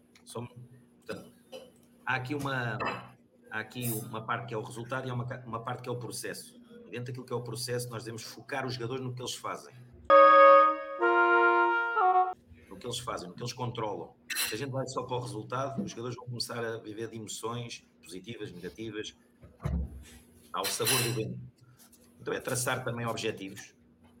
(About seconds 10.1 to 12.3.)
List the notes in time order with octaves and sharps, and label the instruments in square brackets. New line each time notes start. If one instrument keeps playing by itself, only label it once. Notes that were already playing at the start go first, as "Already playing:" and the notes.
Already playing: [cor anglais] D#4 [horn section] C#5
[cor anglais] F4 [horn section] A#4
[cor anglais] A4
F#4
F#4